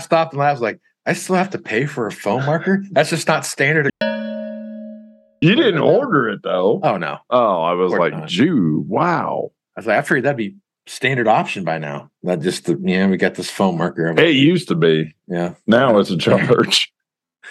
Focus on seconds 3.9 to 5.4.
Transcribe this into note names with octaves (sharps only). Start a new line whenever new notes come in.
A3 C#5 D#5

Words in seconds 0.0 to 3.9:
I stopped and laughed. I was like, I still have to pay for a foam marker. That's just not standard.